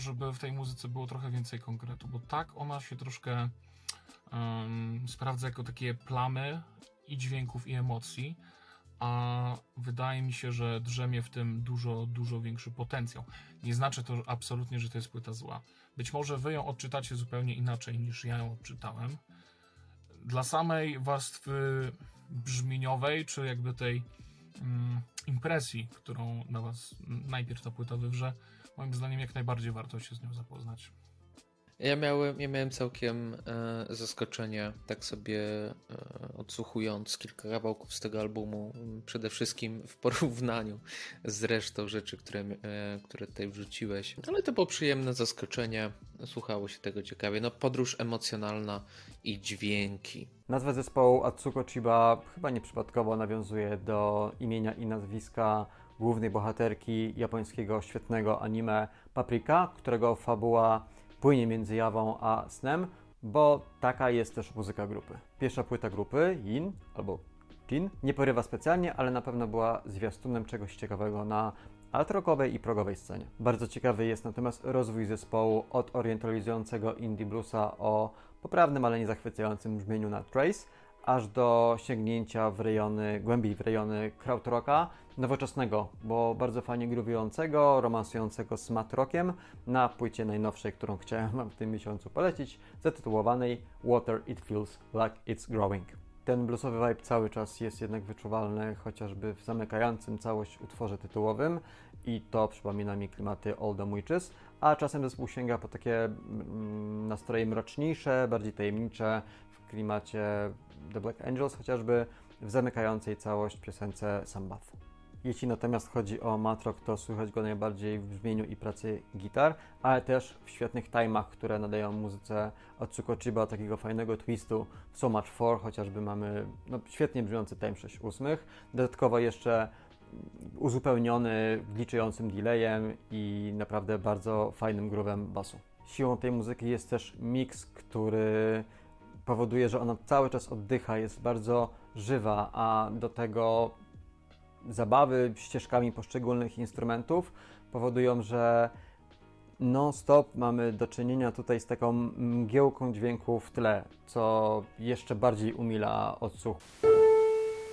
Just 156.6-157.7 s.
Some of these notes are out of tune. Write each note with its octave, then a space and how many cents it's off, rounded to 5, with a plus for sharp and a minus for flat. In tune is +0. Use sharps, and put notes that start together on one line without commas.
A4 +0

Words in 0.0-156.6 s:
żeby w tej muzyce było trochę więcej konkretu, bo tak ona się troszkę sprawdza jako takie plamy i dźwięków, i emocji, a wydaje mi się, że drzemie w tym dużo, dużo większy potencjał. Nie znaczy to absolutnie, że to jest płyta zła. Być może wy ją odczytacie zupełnie inaczej niż ja ją odczytałem. Dla samej warstwy brzmieniowej, czy jakby tej mm, impresji, którą na was najpierw ta płyta wywrze, moim zdaniem jak najbardziej warto się z nią zapoznać. Ja miałem, ja miałem całkiem e, zaskoczenie, tak sobie e, odsłuchując kilka kawałków z tego albumu, przede wszystkim w porównaniu z resztą rzeczy, które, e, które tutaj wrzuciłeś. Ale to było przyjemne zaskoczenie, słuchało się tego ciekawie. No, podróż emocjonalna i dźwięki. Nazwa zespołu Atsuko Chiba chyba nieprzypadkowo nawiązuje do imienia i nazwiska głównej bohaterki japońskiego świetnego anime Paprika, którego fabuła płynie między jawą a snem, bo taka jest też muzyka grupy. Pierwsza płyta grupy, Yin albo Jin, nie porywa specjalnie, ale na pewno była zwiastunem czegoś ciekawego na alt-rockowej i progowej scenie. Bardzo ciekawy jest natomiast rozwój zespołu od orientalizującego indie bluesa o poprawnym, ale nie zachwycającym brzmieniu na Trace, aż do sięgnięcia w rejony, głębiej w rejony krautrocka, nowoczesnego, bo bardzo fajnie gruwującego, romansującego z matrockiem na płycie najnowszej, którą chciałem Wam w tym miesiącu polecić, zatytułowanej Water It Feels Like It's Growing. Ten bluesowy vibe cały czas jest jednak wyczuwalny, chociażby w zamykającym całość utworze tytułowym i to przypomina mi klimaty Old Witches, a czasem zespół sięga po takie mm, nastroje mroczniejsze, bardziej tajemnicze, klimacie The Black Angels, chociażby w zamykającej całość piosence Sambath. Jeśli natomiast chodzi o matrok, to słychać go najbardziej w brzmieniu i pracy gitar, ale też w świetnych timach, które nadają muzyce od Chiba takiego fajnego twistu w So Much For, chociażby mamy no, świetnie brzmiący time 6 ósmych, dodatkowo jeszcze uzupełniony gliczającym delayem i naprawdę bardzo fajnym groovem basu. Siłą tej muzyki jest też miks, który powoduje, że ona cały czas oddycha, jest bardzo żywa, a do tego zabawy ścieżkami poszczególnych instrumentów powodują, że non-stop mamy do czynienia tutaj z taką mgiełką dźwięku w tle, co jeszcze bardziej umila odsłuch